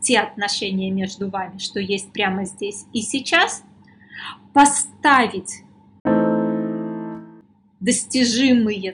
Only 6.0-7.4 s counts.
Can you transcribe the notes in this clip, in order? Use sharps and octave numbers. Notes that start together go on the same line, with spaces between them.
E3 A3 C4 D#4